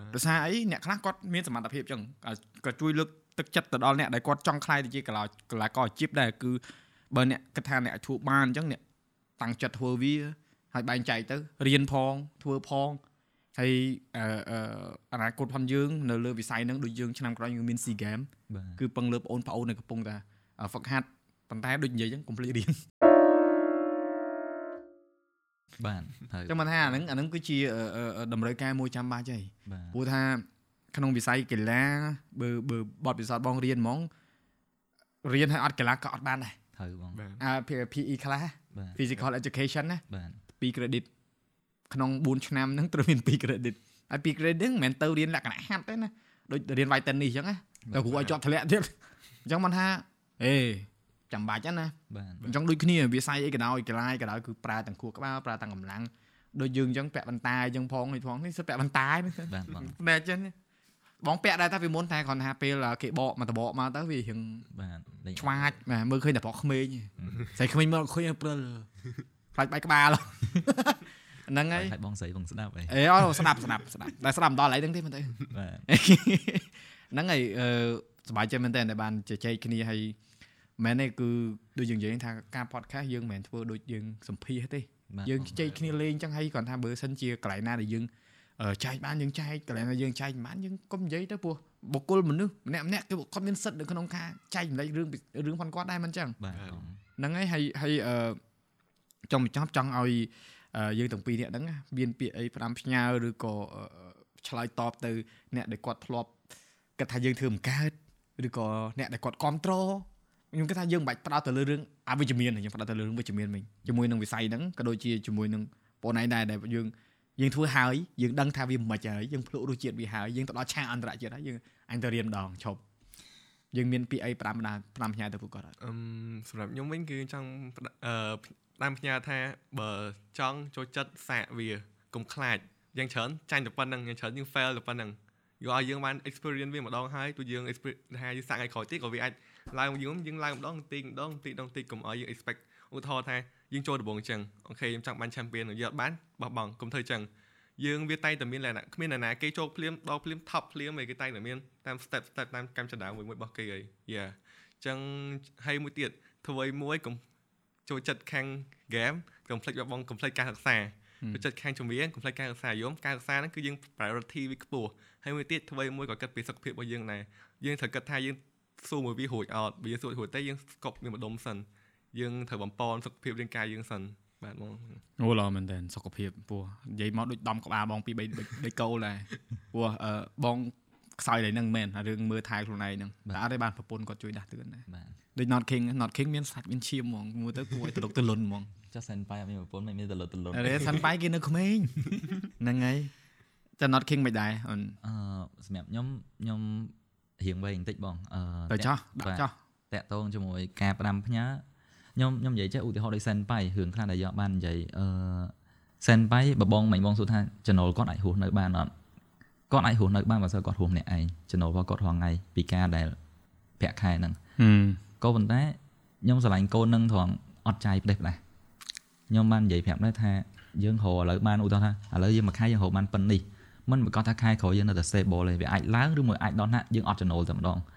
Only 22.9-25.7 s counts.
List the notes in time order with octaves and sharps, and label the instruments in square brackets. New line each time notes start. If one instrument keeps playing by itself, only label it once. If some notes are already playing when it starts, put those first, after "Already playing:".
[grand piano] D4 D#4 F4 C#5 E5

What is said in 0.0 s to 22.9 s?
ដោយសារអីអ្នកខ្លះគាត់មានសមត្ថភាពអញ្ចឹងក៏ជួយលើកទឹកចិត្តទៅដល់អ្នកដែលគាត់ចង់ខ្លាយទៅជាកីឡាកីឡាករអាជីពដែរគឺបើអ្នកគិតថាអ្នកធ្វើបានអញ្ចឹងអ្នកតាំងចិត្តធ្វើវាហើយបែងចែកទៅរៀនផងធ្វើផងហើយអឺ អនាគតផងយើងនៅលើវិស័យហ្នឹងដូចយើងឆ្នាំក្រោយយើងមាន SEA Game គឺពឹងលើបងប្អូននៅកំពុងតែហ្វឹកហាត់ប៉ុន្តែដូចនិយាយចឹងកុំភ្លេចរៀន